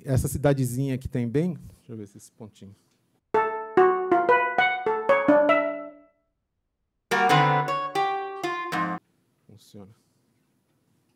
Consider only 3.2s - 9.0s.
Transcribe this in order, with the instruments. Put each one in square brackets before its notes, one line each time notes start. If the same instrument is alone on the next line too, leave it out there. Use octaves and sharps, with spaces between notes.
[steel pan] A4
F#4
F4
B4
F#5
A4
C#5
D4
E5
[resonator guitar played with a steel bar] G3 A#3 F#4 A#4
D3 D#3 B3 C4 B4
C#5
G4
F4
F2 G#2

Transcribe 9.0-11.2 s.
funciona.